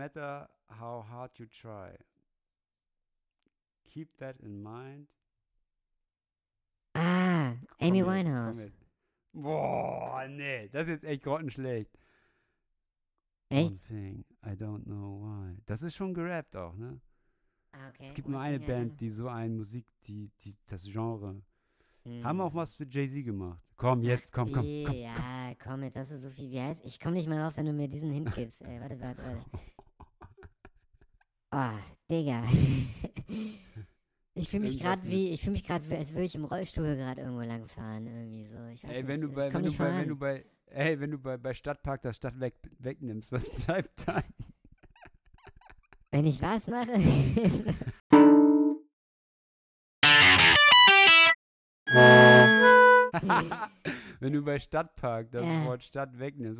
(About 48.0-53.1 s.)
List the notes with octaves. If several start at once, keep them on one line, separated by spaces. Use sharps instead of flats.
D4 D#4 A4 A#5 B5
D3
F#2
E2
D5
B5
G4
E4
B2 A3 G#6
B4